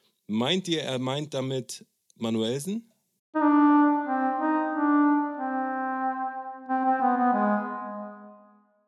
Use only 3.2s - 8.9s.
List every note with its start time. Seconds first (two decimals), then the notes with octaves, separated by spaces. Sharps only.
3.35 D#4
3.41 D4
4.07 C4
4.39 D#4
4.73 D4
5.37 C4
6.69 C4
6.85 C4
7.01 B3
7.17 B3
7.33 G#3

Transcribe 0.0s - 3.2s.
Meint ihr, er meint damit Manuelsen?